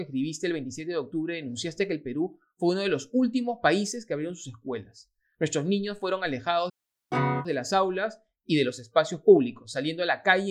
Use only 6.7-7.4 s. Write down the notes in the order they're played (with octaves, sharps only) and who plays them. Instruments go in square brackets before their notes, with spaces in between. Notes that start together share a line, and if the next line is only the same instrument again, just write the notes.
[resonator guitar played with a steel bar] F2 C#3 G#3 B3 F#4